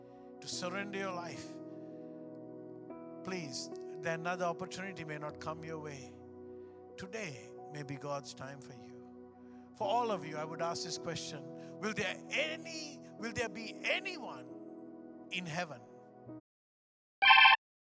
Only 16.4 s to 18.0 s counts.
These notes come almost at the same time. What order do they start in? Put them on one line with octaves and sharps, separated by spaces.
G5 C6 A5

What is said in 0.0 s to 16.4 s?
to surrender your life. Please, then another opportunity may not come your way. Today may be God's time for you. For all of you, I would ask this question Will there any will there be anyone in heaven